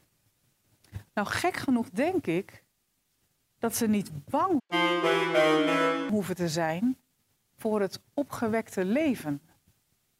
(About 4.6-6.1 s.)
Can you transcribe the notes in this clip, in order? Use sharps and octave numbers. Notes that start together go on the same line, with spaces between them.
F3 E4
E4
F4
E3 G4
F#4
D#3 F4
D#4
D4
E3 C#4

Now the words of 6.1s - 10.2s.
hoeven te zijn voor het opgewekte leven.